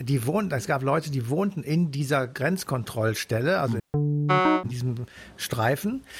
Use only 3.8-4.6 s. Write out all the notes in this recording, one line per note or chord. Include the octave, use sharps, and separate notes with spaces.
D3
F#3
D#4